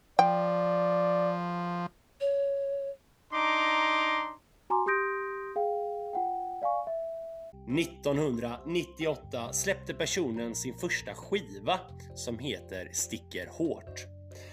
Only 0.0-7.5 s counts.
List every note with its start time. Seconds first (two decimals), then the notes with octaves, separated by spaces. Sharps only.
0.19 F3 D5 G5
2.21 C#5
3.33 D4 D#4 A#5 C6 D6
4.70 F#4 G#5 A#5 C6 D6
4.86 G4 C6 D#6 G6 A#6 D7
5.56 G#4 F5 G5
6.13 F4 F#5 G5
6.62 D5 F5 G#5 C#6
6.87 E5